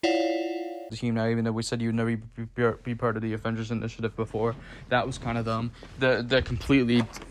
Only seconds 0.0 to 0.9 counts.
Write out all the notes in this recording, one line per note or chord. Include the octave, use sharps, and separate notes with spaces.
E4 F4 C#5 D5 F5 F#5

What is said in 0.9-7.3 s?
the team now, even though we said you'd never be, be, be part of the Avengers Initiative before. That was kind of them. That that completely